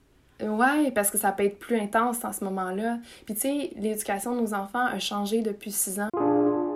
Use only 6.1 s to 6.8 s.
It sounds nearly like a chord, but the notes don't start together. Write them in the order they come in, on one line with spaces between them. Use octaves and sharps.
F4 G#4 D4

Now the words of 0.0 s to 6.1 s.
Ouais, parce que ça peut être plus intense en ce moment-là. Puis tu sais, l'éducation de nos enfants a changé depuis six ans.